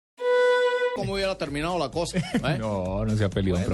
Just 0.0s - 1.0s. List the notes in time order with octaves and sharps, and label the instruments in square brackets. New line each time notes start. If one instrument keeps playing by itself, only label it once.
[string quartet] B4